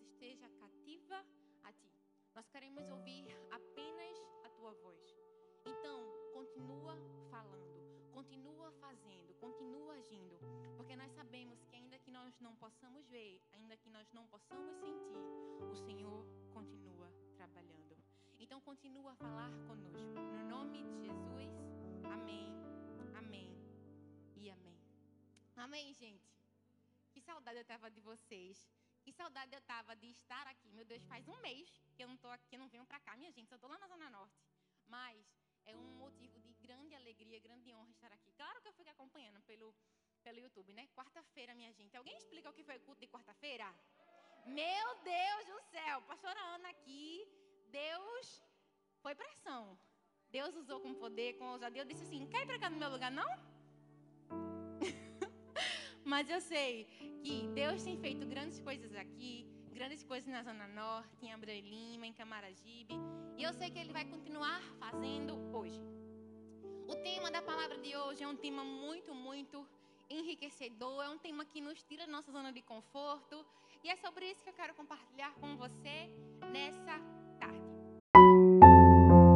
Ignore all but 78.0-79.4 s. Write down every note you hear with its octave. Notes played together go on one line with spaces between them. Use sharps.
F#3 B5
F2 A5
F3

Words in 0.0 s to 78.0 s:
esteja cativa a ti. Nós queremos ouvir apenas a tua voz. Então, continua falando, continua fazendo, continua agindo, porque nós sabemos que ainda que nós não possamos ver, ainda que nós não possamos sentir, o Senhor continua trabalhando. Então continua a falar conosco. No nome de Jesus. Amém. Amém. E amém. Amém, gente. Que saudade eu tava de vocês. Que saudade eu tava de estar aqui. Meu Deus, faz um mês que eu não tô aqui, eu não venho para cá, minha gente. Eu tô lá na Zona Norte. Mas é um motivo de grande alegria, grande honra estar aqui. Claro que eu fico acompanhando pelo pelo YouTube, né? Quarta-feira, minha gente. Alguém explica o que foi o culto de quarta-feira? Meu Deus do céu, pastora Ana aqui Deus foi pressão. Deus usou com poder, com ousadia. Eu disse assim: quer ir para cá no meu lugar, não? Mas eu sei que Deus tem feito grandes coisas aqui, grandes coisas na Zona Norte, em Abreu Lima, em Camaragibe. E eu sei que Ele vai continuar fazendo hoje. O tema da palavra de hoje é um tema muito, muito enriquecedor. É um tema que nos tira da nossa zona de conforto. E é sobre isso que eu quero compartilhar com você nessa tarde.